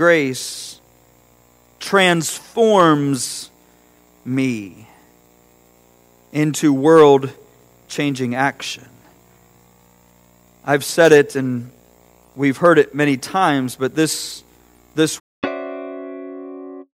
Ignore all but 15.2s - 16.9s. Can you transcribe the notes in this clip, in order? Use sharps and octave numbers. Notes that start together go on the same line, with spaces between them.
C#4 F#4 C5 D5 E5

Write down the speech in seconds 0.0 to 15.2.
grace transforms me into world changing action. I've said it and We've heard it many times, but this, this